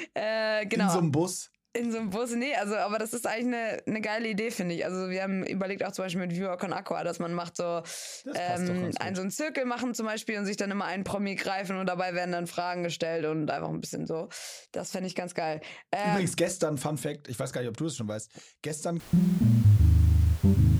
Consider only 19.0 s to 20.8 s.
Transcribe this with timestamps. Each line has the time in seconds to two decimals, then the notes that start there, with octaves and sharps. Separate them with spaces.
19.13 F3 G3
19.41 A#2 G#3 A#3
19.64 G#2
19.79 D#2 G#2
20.43 F#2 G3 A3 D4
20.56 D#1 D#2 G#2 C3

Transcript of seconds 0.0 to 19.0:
äh, genau. In so einem Bus. In so einem Bus, nee, also, aber das ist eigentlich eine, eine geile Idee, finde ich. Also, wir haben überlegt auch zum Beispiel mit Viewer Con Aqua, dass man macht so, ähm, einen, so einen Zirkel machen zum Beispiel und sich dann immer einen Promi greifen und dabei werden dann Fragen gestellt und einfach ein bisschen so. Das fände ich ganz geil. Ähm, Übrigens gestern, Fun Fact, ich weiß gar nicht, ob du es schon weißt, gestern